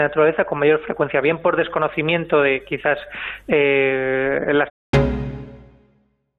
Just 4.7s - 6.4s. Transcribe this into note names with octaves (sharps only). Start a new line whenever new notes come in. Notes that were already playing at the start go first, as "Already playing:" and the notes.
B1 C#3 G#3